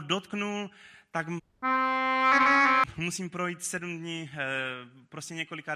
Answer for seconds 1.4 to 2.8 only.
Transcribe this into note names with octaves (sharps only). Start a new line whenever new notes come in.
C4
C#4
C4
C#4
C4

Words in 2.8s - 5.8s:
musím projít sedm dní eh, prostě několika